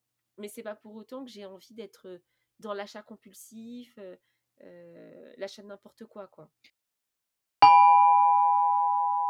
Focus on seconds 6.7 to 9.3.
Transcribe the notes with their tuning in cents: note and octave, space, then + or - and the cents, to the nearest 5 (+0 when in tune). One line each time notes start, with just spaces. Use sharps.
G#5 -30 B5 +0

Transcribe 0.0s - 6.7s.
Mais c'est pas pour autant que j'ai envie d'être dans l'achat compulsif, l'achat de n'importe quoi, quoi.